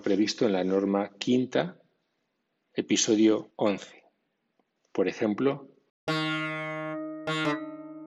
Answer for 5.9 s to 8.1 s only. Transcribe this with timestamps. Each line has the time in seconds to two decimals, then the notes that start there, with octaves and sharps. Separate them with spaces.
6.08 D#3
7.27 D#3
7.45 D3